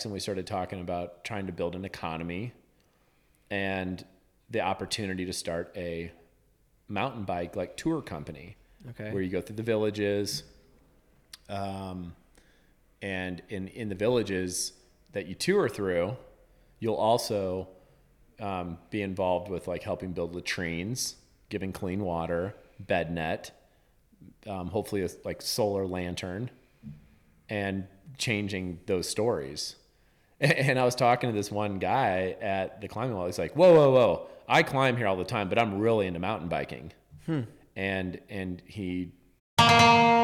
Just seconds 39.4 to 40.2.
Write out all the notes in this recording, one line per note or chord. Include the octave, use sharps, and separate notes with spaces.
A#3
A#3
A#3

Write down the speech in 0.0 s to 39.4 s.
And we started talking about trying to build an economy and the opportunity to start a mountain bike like tour company Okay. where you go through the villages. Um, and in, in the villages that you tour through, you'll also um, be involved with like helping build latrines, giving clean water, bed net, um, hopefully a like solar lantern, and changing those stories. And I was talking to this one guy at the climbing wall. He's like, "Whoa, whoa, whoa! I climb here all the time, but I'm really into mountain biking." And and he